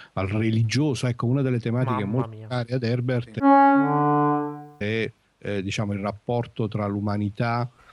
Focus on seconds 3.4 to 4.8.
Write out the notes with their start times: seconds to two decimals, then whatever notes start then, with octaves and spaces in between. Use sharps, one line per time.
3.41 C#4
3.78 D3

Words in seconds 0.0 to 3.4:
al religioso. Ecco, una delle tematiche Mamma molto care ad Herbert sì.